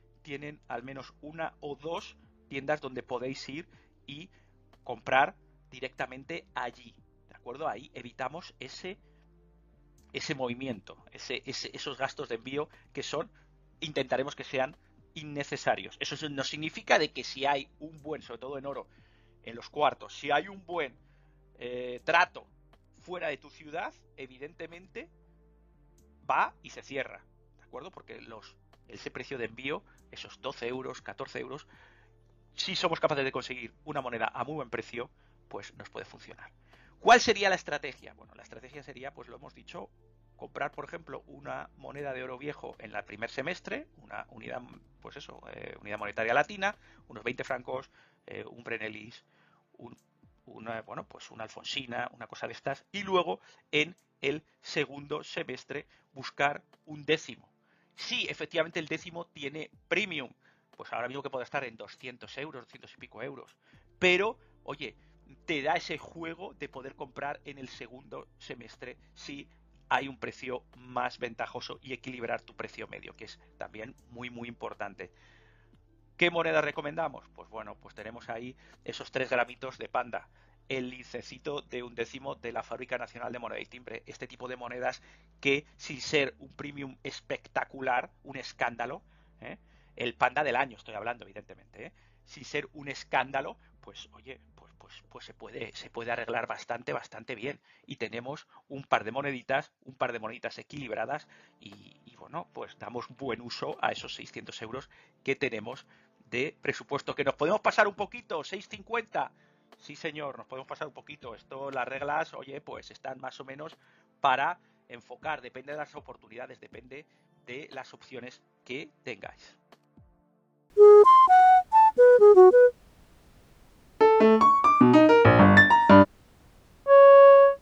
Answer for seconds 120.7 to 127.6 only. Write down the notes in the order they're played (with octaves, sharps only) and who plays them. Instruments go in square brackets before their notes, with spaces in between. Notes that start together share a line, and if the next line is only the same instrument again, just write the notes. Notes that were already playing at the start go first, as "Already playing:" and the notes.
[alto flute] G#4
C6
F#5
A5
B4
G#4
F#4
B4
[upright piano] A4
A3
C#6
D6
B2
D#4
A#4
A#1
G1
A6
A#5
G2
[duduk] C#5